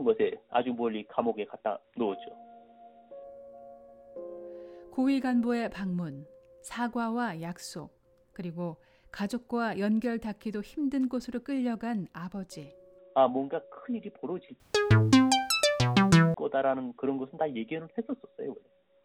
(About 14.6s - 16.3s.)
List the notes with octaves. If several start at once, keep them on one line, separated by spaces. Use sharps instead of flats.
G#4
A2
C4
G5
E6
D5
B2
G3
E3